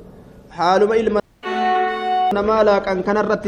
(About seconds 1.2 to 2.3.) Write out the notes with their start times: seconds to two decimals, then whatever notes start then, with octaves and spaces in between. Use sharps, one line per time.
1.43 A3 F#4
1.88 F#5